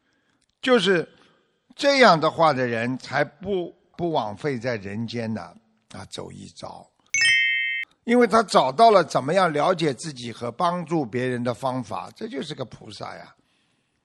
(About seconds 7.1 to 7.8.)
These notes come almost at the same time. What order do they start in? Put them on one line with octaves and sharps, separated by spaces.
C#7 E7 A#6 G7 C7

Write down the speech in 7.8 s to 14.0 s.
因为他找到了怎么样了解自己和帮助别人的方法，这就是个菩萨呀。